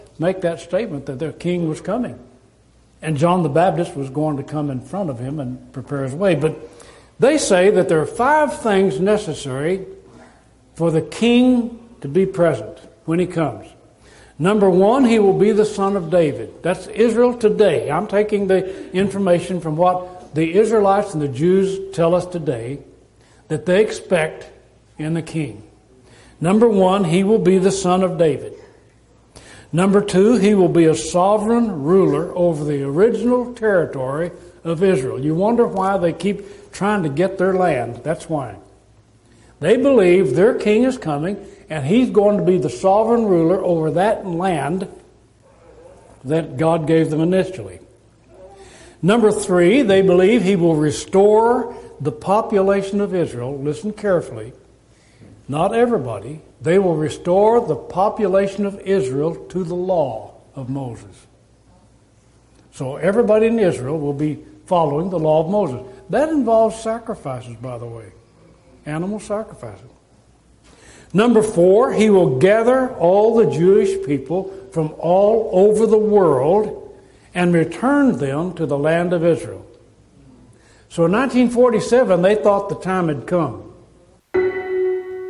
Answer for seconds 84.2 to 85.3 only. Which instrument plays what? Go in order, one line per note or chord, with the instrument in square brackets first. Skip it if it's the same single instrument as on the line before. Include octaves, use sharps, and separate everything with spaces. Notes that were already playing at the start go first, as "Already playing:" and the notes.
[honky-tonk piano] F#4 B6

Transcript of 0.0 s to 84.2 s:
make that statement that their king was coming. And John the Baptist was going to come in front of him and prepare his way. But they say that there are five things necessary for the king to be present when he comes. Number one, he will be the son of David. That's Israel today. I'm taking the information from what the Israelites and the Jews tell us today that they expect in the king. Number one, he will be the son of David. Number two, he will be a sovereign ruler over the original territory of Israel. You wonder why they keep trying to get their land. That's why. They believe their king is coming and he's going to be the sovereign ruler over that land that God gave them initially. Number three, they believe he will restore the population of Israel. Listen carefully. Not everybody. They will restore the population of Israel to the law of Moses. So everybody in Israel will be following the law of Moses. That involves sacrifices, by the way, animal sacrifices. Number four, he will gather all the Jewish people from all over the world and returned them to the land of Israel. So in 1947, they thought the time had come.